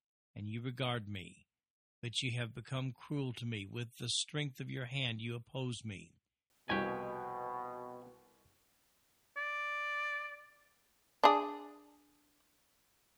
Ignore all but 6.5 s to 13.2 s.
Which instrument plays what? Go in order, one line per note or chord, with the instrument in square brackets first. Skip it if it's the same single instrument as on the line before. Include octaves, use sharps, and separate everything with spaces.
[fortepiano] C2 [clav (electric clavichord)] F2 G4 [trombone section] B2 [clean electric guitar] F#4 G#5
[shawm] D5
[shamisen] D4 G#4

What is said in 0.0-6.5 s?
and you regard me. But you have become cruel to me. With the strength of your hand you oppose me.